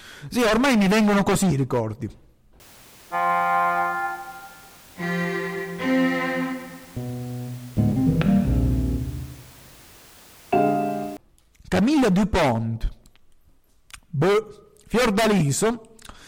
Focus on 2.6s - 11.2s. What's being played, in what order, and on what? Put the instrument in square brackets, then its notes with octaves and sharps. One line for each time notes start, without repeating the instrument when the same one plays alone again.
[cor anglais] F3 [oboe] F4 [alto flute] G5
[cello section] F3 F4 G4
F3 C4
[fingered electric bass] B2
D2 A2 G#3 B3
C3 C4
E1 D2 D#3 E3
G3 A#3
A#1 D#2 C3
[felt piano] D3 G#3 G4 D#5 F5 E7